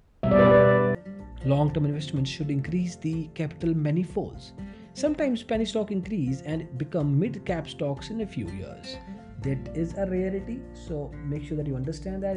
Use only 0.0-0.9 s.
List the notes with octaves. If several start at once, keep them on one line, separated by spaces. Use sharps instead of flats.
B2 G3 E5
D5
B4
D5